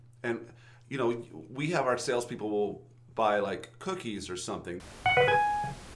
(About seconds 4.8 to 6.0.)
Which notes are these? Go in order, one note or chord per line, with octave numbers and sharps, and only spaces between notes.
F#5
B4
G#5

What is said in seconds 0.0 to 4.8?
and you know, we have our salespeople will buy like cookies or something.